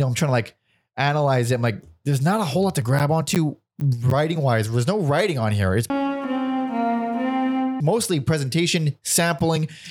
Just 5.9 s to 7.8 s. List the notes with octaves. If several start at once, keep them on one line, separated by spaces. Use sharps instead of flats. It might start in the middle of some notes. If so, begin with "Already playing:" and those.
Already playing: C#4
C4
A#3
C4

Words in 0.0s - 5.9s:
know, I'm trying to like analyze it. I'm like, there's not a whole lot to grab onto writing wise. There's no writing on here. It's